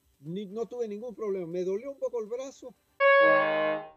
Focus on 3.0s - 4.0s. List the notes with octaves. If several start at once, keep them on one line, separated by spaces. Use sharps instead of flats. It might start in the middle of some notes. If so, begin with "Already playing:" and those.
Already playing: C#5
D#2 D#3 G#3